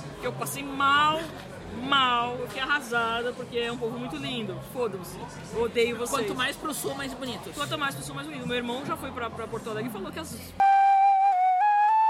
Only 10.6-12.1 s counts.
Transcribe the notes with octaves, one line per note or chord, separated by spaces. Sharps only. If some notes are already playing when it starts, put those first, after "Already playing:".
Already playing: G5
F#5
G#5
A5